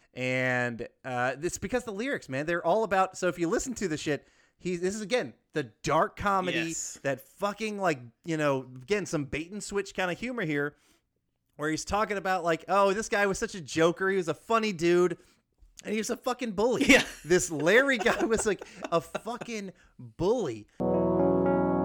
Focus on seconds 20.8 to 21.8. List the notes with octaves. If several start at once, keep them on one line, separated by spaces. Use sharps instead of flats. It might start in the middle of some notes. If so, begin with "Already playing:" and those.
Already playing: E2 B2 F#3
E4
C#4
C#4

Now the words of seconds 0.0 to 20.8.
and uh, it's because the lyrics, man, they're all about. So if you listen to the shit, he this is again the dark comedy Yes. that fucking like you know again some bait and switch kind of humor here where he's talking about like, oh, this guy was such a joker. He was a funny dude. And he was a fucking bully. Yeah. This Larry guy was like a fucking bully.